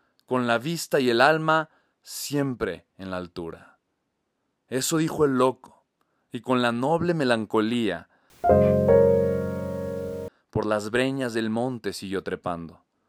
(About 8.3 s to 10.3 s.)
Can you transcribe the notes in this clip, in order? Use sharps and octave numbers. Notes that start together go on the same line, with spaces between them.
F5
F#2 C#3 G#3 C5 D#5
A#4 C#5